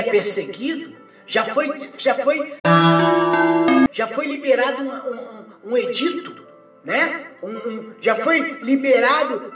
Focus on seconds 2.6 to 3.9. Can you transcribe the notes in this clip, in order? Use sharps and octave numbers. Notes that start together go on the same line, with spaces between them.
E3 D5
F4
E4
C4